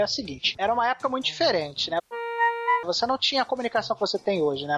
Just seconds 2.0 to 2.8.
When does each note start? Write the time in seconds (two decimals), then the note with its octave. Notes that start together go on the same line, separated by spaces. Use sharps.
2.12 A#4
2.40 A#5
2.67 B5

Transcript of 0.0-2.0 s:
a seguinte: era uma época muito diferente, né?